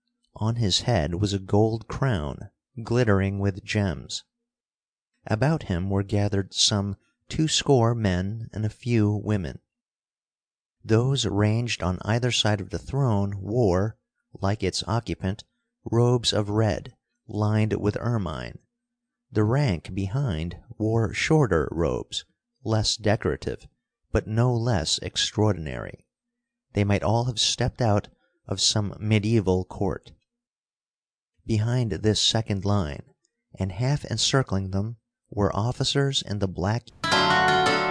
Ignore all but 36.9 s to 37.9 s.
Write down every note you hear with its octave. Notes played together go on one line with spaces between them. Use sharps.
E4
F#2 D3 F#3 A3 D4 F4
F#4
F4
D3 F#3 A3 D4 A4